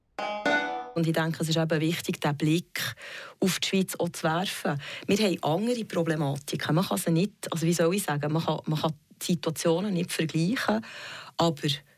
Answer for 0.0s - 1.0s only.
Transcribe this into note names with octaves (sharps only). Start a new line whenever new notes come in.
G#3
E3 B3 D4 F#5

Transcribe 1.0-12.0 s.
Und ich denke, es ist eben wichtig, diesen Blick auf die Schweiz auch zu werfen. Wir haben andere Problematiken. Man kann sie nicht, also wie soll ich sagen, man kann, man kann Situationen nicht vergleichen. Aber